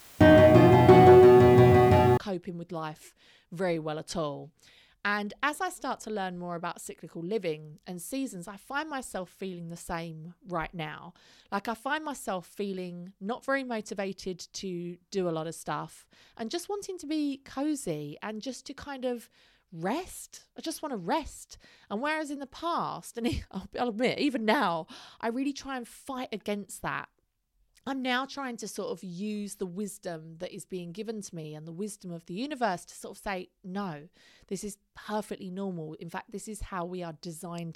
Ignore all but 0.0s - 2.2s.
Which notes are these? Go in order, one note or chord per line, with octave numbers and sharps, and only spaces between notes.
B2 D#4
B2
B2 F4
B2
B2 F#4
B2
B2
B2
B2
B2
B2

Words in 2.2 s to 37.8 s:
coping with life very well at all. And as I start to learn more about cyclical living and seasons, I find myself feeling the same right now. Like I find myself feeling not very motivated to do a lot of stuff and just wanting to be cozy and just to kind of rest. I just want to rest. And whereas in the past, and I'll admit, even now, I really try and fight against that I'm now trying to sort of use the wisdom that is being given to me and the wisdom of the universe to sort of say, no, this is perfectly normal. In fact, this is how we are designed